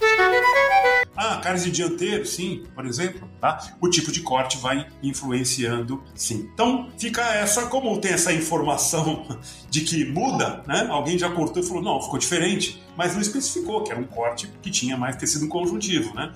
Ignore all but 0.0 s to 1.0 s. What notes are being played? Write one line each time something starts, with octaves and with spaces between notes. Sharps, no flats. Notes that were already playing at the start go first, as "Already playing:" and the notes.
A4
F#4
B4
B5
C#5
G5
B4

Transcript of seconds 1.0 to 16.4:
Ah, carnes de dianteiro, sim, por exemplo, tá? O tipo de corte vai influenciando, sim. Então, fica essa, como tem essa informação de que muda, né? Alguém já cortou e falou, não, ficou diferente, mas não especificou que era um corte que tinha mais tecido conjuntivo, né?